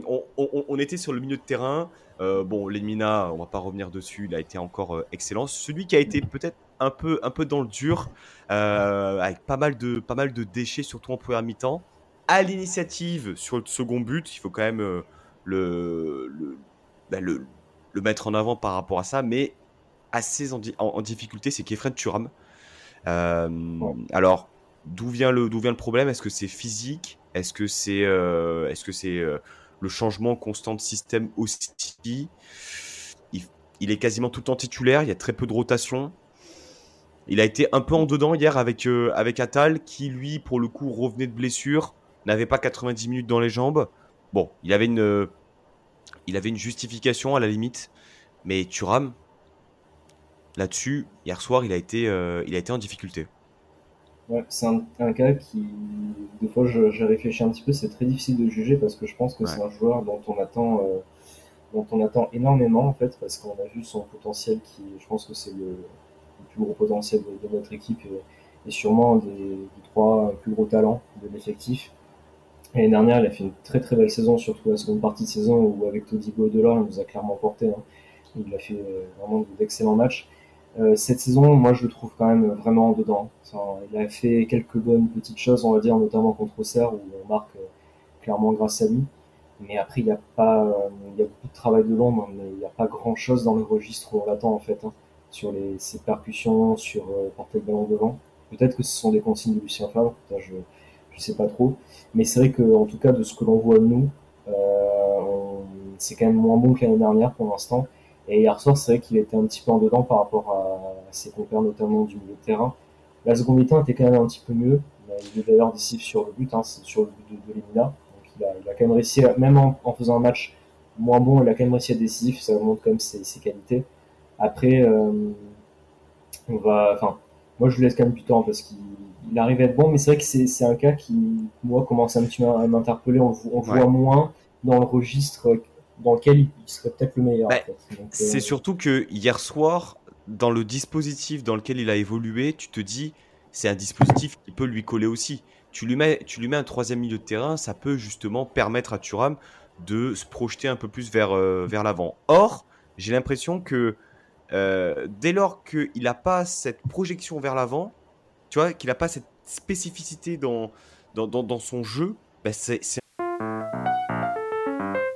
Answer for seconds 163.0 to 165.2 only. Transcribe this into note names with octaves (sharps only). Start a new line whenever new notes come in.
F4
A2
E5
B1
F#5
A#1
F5
A4
A4
C#4
G2
C5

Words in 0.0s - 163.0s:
on, on, on, était sur le milieu de terrain. Euh, bon, Lemina, on va pas revenir dessus, il a été encore euh, excellent. Celui qui a été peut-être un peu, un peu dans le dur, euh, avec pas mal de, pas mal de déchets, surtout en première mi-temps. À l'initiative sur le second but, il faut quand même le, le, bah, le, le, mettre en avant par rapport à ça, mais assez en, en, en difficulté, c'est Kefren Turam. Ouais. Alors, d'où vient le, d'où vient le problème? Est-ce que c'est physique? Est-ce que c'est, est-ce que c'est le changement constant de système aussi? Il, il, est quasiment tout le temps titulaire, il y a très peu de rotation. Il a été un peu en dedans hier avec, euh, avec Atal, qui lui, pour le coup, revenait de blessure, n'avait pas 90 minutes dans les jambes. Bon, il avait une, il avait une justification à la limite, mais Thuram, là-dessus, hier soir, il a été, euh, il a été en difficulté. Ouais, c'est un, un, cas qui, des fois, j'ai réfléchi un petit peu, c'est très difficile de juger parce que je pense que ouais. c'est un joueur dont on attend, euh, dont on attend énormément en fait, parce qu'on a vu son potentiel qui, je pense que c'est le, plus gros potentiel de, notre équipe et, sûrement des, des, trois plus gros talents de l'effectif. L'année dernière, il a fait une très très belle saison, surtout la seconde partie de saison où avec Todibo Delors, il nous a clairement porté. Hein. Il a fait euh, vraiment d'excellents matchs. Euh, cette saison, moi, je le trouve quand même vraiment dedans. il a fait quelques bonnes petites choses, on va dire, notamment contre Auxerre, où on marque euh, clairement grâce à lui. Mais après, il n'y a pas, il y a beaucoup de travail de l'ombre, mais il n'y a pas grand chose dans le registre où on l'attend, en fait, hein, sur les, ses percussions, sur porter le ballon devant. Peut-être que ce sont des consignes de Lucien Favre, je, je sais pas trop. Mais c'est vrai que, en tout cas, de ce que l'on voit de nous, euh, c'est quand même moins bon que l'année dernière pour l'instant. Et hier soir, c'est vrai qu'il était un petit peu en dedans par rapport à ses compères, notamment du milieu de terrain. La seconde mi-temps était quand même un petit peu mieux. Il est d'ailleurs décisif sur le but, hein, sur le but de, de Lemina. Donc il a, il a, quand même réussi, même en, faisant un match moins bon, il a quand même réussi à décisif. Ça montre quand même ses, ses qualités. Après, euh, on va, enfin, moi je lui laisse quand même du temps parce qu'il il arrive à être bon, mais c'est vrai que c'est un cas qui, moi, commence un petit peu à m'interpeller. On, on voit moins dans le registre dans lequel il serait peut-être le meilleur. Bah, c'est euh, surtout que hier soir, dans le dispositif dans lequel il a évolué, tu te dis, c'est un dispositif qui peut lui coller aussi. Tu lui mets, tu lui mets un troisième milieu de terrain, ça peut justement permettre à Thuram de se projeter un peu plus vers, euh, vers l'avant. Or, j'ai l'impression que euh, dès lors qu'il n'a pas cette projection vers l'avant, tu vois, qu'il n'a pas cette spécificité dans, dans, dans, son jeu, bah, c'est